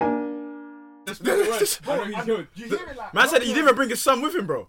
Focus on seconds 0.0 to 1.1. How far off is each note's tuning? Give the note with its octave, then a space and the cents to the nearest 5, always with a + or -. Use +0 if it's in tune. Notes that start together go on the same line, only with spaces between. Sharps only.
A#3 +25 D4 -5 G#5 +0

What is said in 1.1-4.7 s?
Just speak the word. Just- I know he's and good. You hear it like Man said he didn't even bring his son with him, bro.